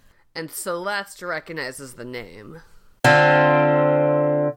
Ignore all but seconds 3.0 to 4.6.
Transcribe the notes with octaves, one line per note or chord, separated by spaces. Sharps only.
D3 C4 F4